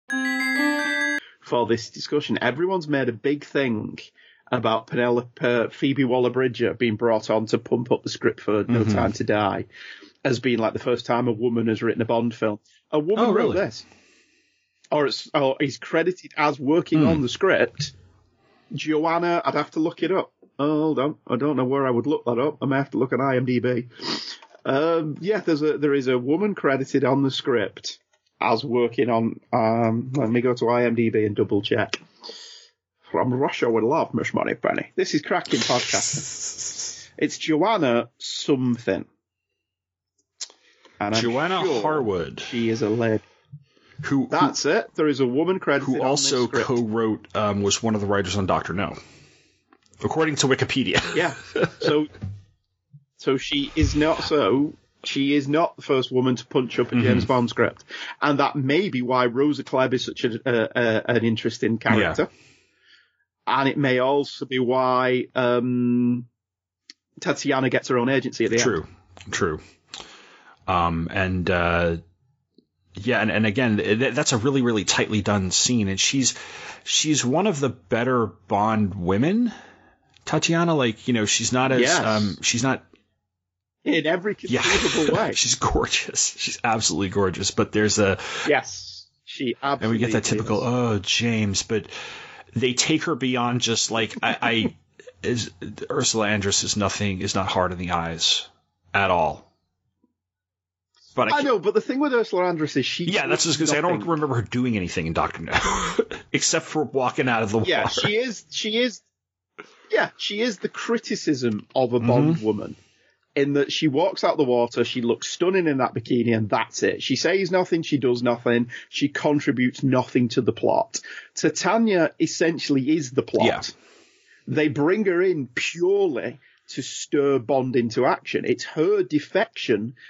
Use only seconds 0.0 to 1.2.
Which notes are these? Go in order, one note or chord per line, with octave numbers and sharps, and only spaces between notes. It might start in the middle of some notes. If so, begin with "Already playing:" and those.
C4 G#6
B6
C7
D4 B6
G6
G#6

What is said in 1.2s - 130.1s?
for this discussion. Everyone's made a big thing about Penelope uh, Phoebe Waller-Bridge being brought on to pump up the script for No Mm-hmm. Time to Die as being like the first time a woman has written a Bond film. A woman Oh, wrote really? this or it's or is credited as working Hmm. on the script. Joanna, I'd have to look it up. Hold on, I don't know where I would look that up. I may have to look at IMDb. Um, yeah, there's a there is a woman credited on the script as working on. Um, let me go to IMDb and double check. From Russia with love, Miss Moneypenny. This is cracking podcasting. It's Joanna something. And Joanna sure Harwood, She is a lady. Who who, That's it. There is a woman credited who on also co-wrote um, was one of the writers on Doctor No, according to Wikipedia. Yeah. So, so she is not so. She is not the first woman to punch up a Mm-hmm. James Bond script, and that may be why Rosa Klebb is such a, an interesting character. And it may also be why um, Tatiana gets her own agency at the end. True, true. Um, and uh, yeah, and, and again, th- that's a really, really tightly done scene, and she's she's one of the better Bond women. Tatiana, like you know, she's not as Yes. um, she's not In every yeah, conceivable way. she's gorgeous. She's absolutely gorgeous. But there's a yes. She absolutely and we get that typical is. oh James, but they take her beyond just like I, I is Ursula Andress is nothing is not hard in the eyes at all. But I, I know, but the thing with Ursula Andress is she. yeah, that's just because I don't remember her doing anything in Doctor No, except for walking out of the Yeah, water. she is. She is. Yeah, she is the criticism of a Mm-hmm. Bond woman. In that she walks out the water, she looks stunning in that bikini, and that's it. She says nothing, she does nothing, she contributes nothing to the plot. Tatiana essentially is the plot. Yeah. They bring her in purely to stir Bond into action. It's her defection